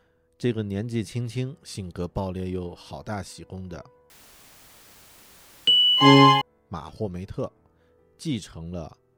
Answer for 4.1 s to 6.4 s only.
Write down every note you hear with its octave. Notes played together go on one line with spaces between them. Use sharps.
F#7
C#3 G#5 A5 C6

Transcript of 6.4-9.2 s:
马霍梅特，继承了